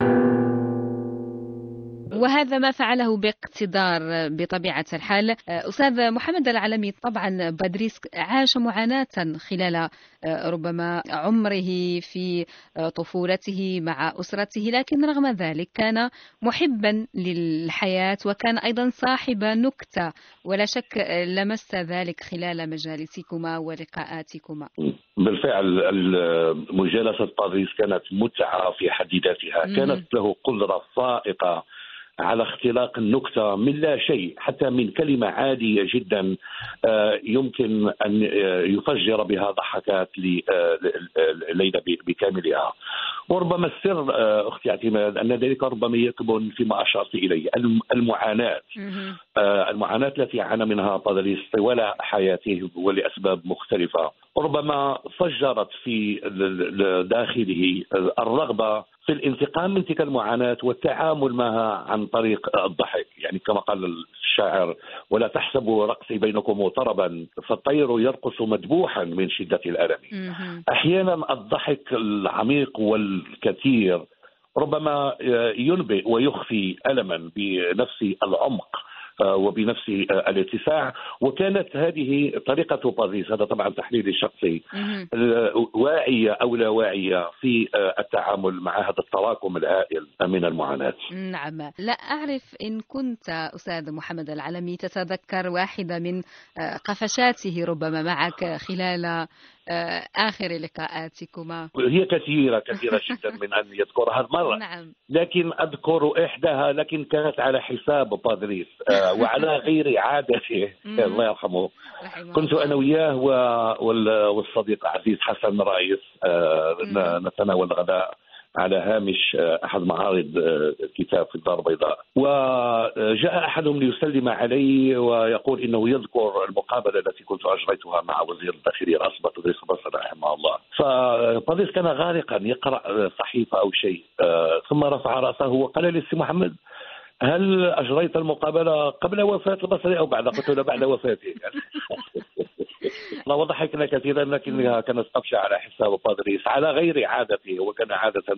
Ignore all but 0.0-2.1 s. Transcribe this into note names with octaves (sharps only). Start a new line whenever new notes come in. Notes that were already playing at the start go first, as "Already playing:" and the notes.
A#2 B3 G4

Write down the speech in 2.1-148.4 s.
وهذا ما فعله باقتدار بطبيعة الحال. أستاذ محمد العلمي طبعا بادريس عاش معاناة خلال ربما عمره في طفولته مع أسرته لكن رغم ذلك كان محبا للحياة وكان أيضا صاحب نكتة. ولا شك لمس ذلك خلال مجالسكما ولقاءاتكما. بالفعل ال- مجالسة باريس كانت متعة في حد ذاتها. كانت له قدرة فائقة على اختلاق النكتة من لا شيء حتى من كلمة عادية جدا آه، يمكن أن آه، يفجر بها ضحكات آه، ليلى بكاملها. وربما السر أختي اعتماد أن ذلك ربما يكمن فيما أشرت إليه الم- المعاناة. المعاناة التي عانى منها بادريس طوال حياته ولأسباب مختلفة. ربما فجرت في داخله الرغبة في الانتقام من تلك المعاناة والتعامل معها عن طريق الضحك. يعني كما قال الشاعر ولا تحسبوا رقصي بينكم طربا فالطير يرقص مذبوحا من شدة الألم. مهم. أحيانا الضحك العميق والكثير ربما ينبئ ويخفي الما بنفس العمق. وبنفس آه، الاتساع وكانت هذه طريقة باريس هذا طبعا تحليلي الشخصي مهم. واعية أو لا واعية في آه، التعامل مع هذا التراكم الهائل من المعاناة. نعم. لا أعرف إن كنت أستاذ محمد العلمي تتذكر واحدة من آه، قفشاته ربما معك خلال آه، آخر لقاءاتكما. هي كثيرة كثيرة جدا من أن يذكرها المرة. نعم. لكن أذكر إحداها لكن كانت على حساب بادريس آه، وعلى غير عادته. الله يرحمه. رحمه كنت. أنا وياه والصديق عزيز حسن رايس آه، نتناول الغداء. على هامش آه، أحد معارض آه، الكتاب في الدار البيضاء. وجاء أحدهم ليسلم علي ويقول إنه يذكر المقابلة التي كنت أجريتها مع وزير الداخلية الأسبق إدريس بصر رحمه الله. فبادريس كان غارقا يقرأ آه، صحيفة أو شيء ثم رفع رأسه وقال لي سي محمد هل أجريت المقابلة قبل وفاة البصري أو بعد؟ قلت له بعد وفاته. وضحكنا كثيرا لكنها كانت قفشة على حساب بادريس على غير عادته وكان عادة